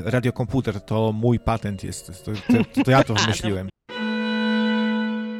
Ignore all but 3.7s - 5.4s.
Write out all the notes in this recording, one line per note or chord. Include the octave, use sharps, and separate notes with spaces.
A3 B4